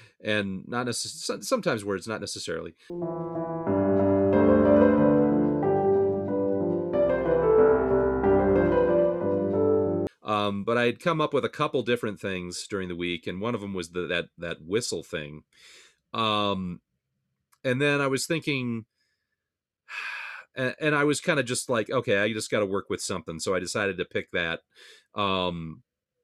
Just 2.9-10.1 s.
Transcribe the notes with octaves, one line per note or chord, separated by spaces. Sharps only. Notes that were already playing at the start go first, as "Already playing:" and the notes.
Already playing: F3
E3
E3
G2
G2
D2 C5
C5
D2 D5
B4
C5
D3 B4
F3
G2 G4
G2
G2 B4
F3
C2 D5
C5
E3 B4
A4
C2
C2
G2 G4
C5
F3 C5
B4
F3 D5
G2 B4
G2 A4
F3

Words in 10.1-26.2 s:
um, but i had come up with a couple different things during the week and one of them was the, that that whistle thing um, and then i was thinking and, and i was kind of just like okay i just got to work with something so i decided to pick that um,